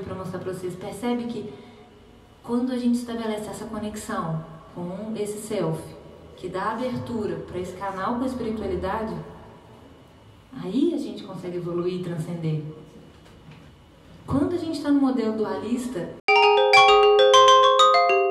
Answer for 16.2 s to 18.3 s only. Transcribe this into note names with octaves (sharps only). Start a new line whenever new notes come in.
G#4 G5
A#5
G#4 G#5
C5
G5 C#6
G#4 D#6
G#4
C5
C5 C6
C5 C6
C5 C#6
C5 D#6
F5
G4